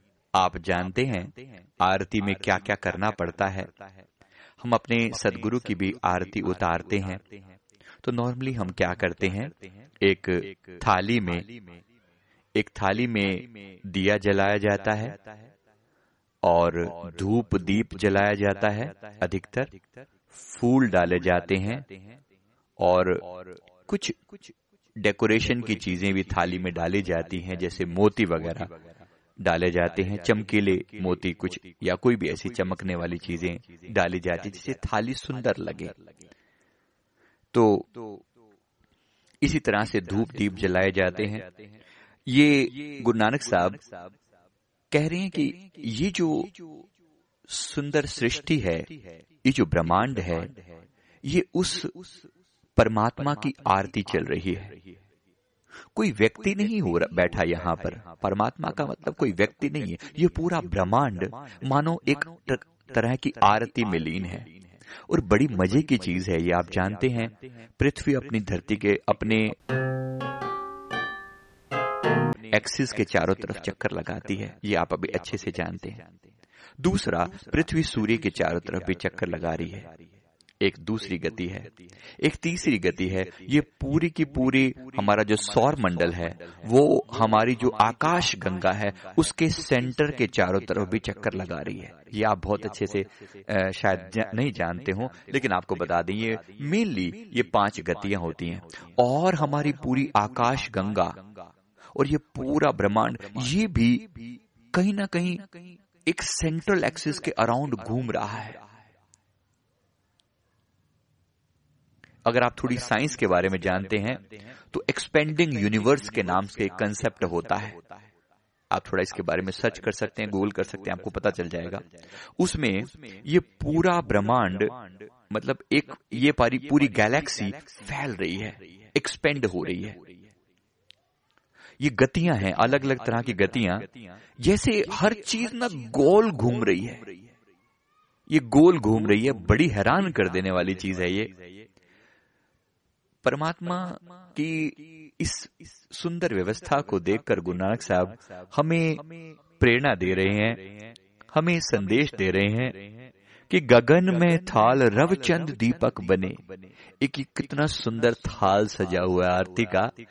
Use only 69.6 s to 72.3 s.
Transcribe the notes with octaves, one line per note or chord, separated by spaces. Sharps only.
C3
C#4
G4
D5 G5
G#4 C5 E5 F5
B2 D#3 A3 A#3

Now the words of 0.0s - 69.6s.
आप जानते हैं आरती में क्या क्या करना पड़ता है। हम अपने सदगुरु की भी आरती उतारते हैं। तो नॉर्मली हम क्या करते हैं? एक थाली में एक थाली में दिया जलाया जाता है और धूप दीप जलाया जाता है। अधिकतर फूल डाले जाते हैं। और कुछ कुछ डेकोरेशन की चीज़ें भी थाली में डाली जाती हैं जैसे मोती वगैरह डाले जाते हैं चमकीले मोती कुछ या कोई भी ऐसी चमकने वाली चीज़ें डाली जाती है जिससे थाली सुंदर लगे। तो इसी तरह से धूप दीप जलाए जाते हैं। ये गुरु नानक साहब कह रहे हैं कि ये जो सुंदर सृष्टि है, ये जो ब्रह्मांड है, ये उस परमात्मा की आरती चल रही है। कोई व्यक्ति नहीं हो बैठा यहाँ पर। परमात्मा का मतलब कोई व्यक्ति नहीं है। ये पूरा ब्रह्मांड, मानो एक तरह की आरती में लीन है। और बड़ी मज़े की चीज़ है ये आप जानते हैं पृथ्वी अपनी धरती के अपने